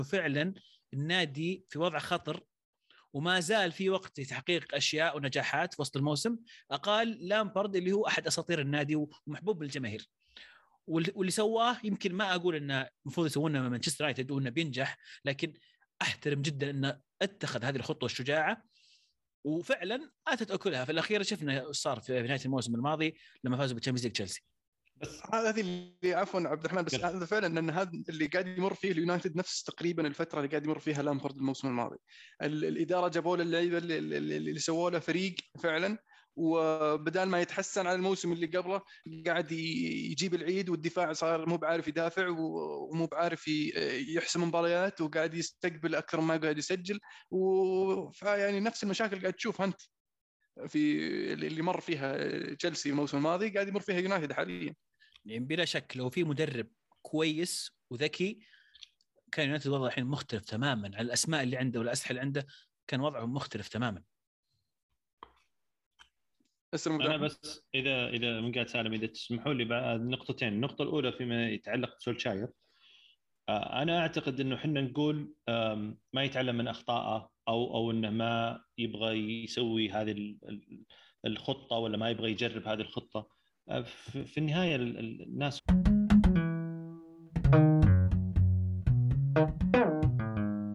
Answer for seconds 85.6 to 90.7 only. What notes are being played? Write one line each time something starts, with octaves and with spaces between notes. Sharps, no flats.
F#3
G#3
G#3
F#3
E3
D#3
C#3
D#3
G#2
F#2
F#2
F#2
B2
C#3
D#3
D#3
F#3
B3
D#3
B2
A2
G#2